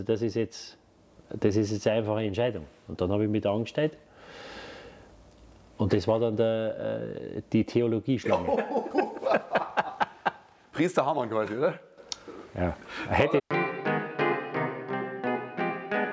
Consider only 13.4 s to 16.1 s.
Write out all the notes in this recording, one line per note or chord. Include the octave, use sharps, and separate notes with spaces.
D3 F3 C4 G4
D#3 G#3 B3
D3 G#3 C4 F4 G#4
C3 D#3 B3 D#4
C3 G3 C4
B2 B3 D#4 G#4
F3 G#3 C4 G4
G#3 B3 D4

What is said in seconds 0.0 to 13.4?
das ist jetzt, das ist jetzt einfach eine Entscheidung. Und dann habe ich mich da angestellt Und das war dann der, äh, die Theologieschlange. Priester Hamann quasi, oder? Ja, hätte